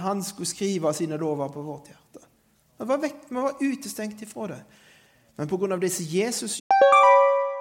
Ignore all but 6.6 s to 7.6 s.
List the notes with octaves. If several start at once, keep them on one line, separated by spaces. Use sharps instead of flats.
G5
C#5
D6
B5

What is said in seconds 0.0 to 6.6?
han skulle skrive sine lover på vårt hjerte. Vi var, vekk, vi var utestengt ifra det. Men pga. det som Jesus